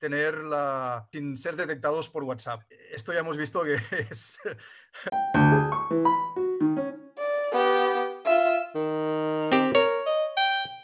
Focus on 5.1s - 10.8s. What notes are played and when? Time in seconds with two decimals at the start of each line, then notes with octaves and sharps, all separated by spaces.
5.12 G5
5.34 D2
5.52 G#4
5.72 C#6
5.91 E3
6.05 B5
6.36 F#4
6.61 D#3
6.77 C#4
7.18 D5
7.52 B3 G4
8.25 F4 E5
8.75 D#3
9.52 C4 G4
9.75 A#4 C#5
10.06 D#5
10.37 G5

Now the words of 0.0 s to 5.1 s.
tener la, sin ser detectados por WhatsApp. Esto ya hemos visto que es,